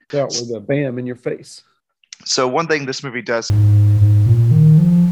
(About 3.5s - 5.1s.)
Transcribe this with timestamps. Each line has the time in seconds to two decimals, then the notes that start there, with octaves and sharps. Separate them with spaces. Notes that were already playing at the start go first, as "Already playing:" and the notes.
Already playing: G#2
4.01 G#2
4.26 A#2
4.51 D#3
4.78 F3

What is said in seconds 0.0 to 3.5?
Out with a bam in your face. So, one thing this movie does